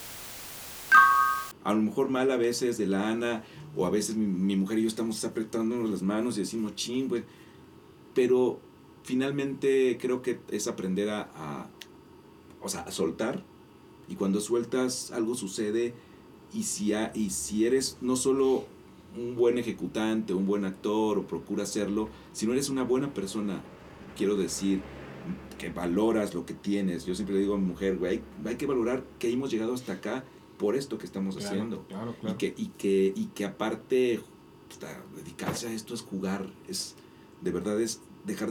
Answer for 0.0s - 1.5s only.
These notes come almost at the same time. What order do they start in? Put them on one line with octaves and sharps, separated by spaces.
G6 D#6 C#6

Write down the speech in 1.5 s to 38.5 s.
a lo mejor mal a veces de lana, o a veces mi, mujer y yo estamos apretándonos las manos y decimos, ching, güey. Pero finalmente creo que es aprender a, o sea, soltar. Y cuando sueltas, algo sucede. Y si, ha- y si eres no solo un buen ejecutante, un buen actor, o procura serlo, sino eres una buena persona, quiero decir, que valoras lo que tienes. Yo siempre le digo a mi mujer, güey, hay que valorar que hemos llegado hasta acá por esto que estamos Claro, haciendo. Claro, Y que, y que, y que aparte, puta, dedicarse a esto es jugar, es, de verdad es dejar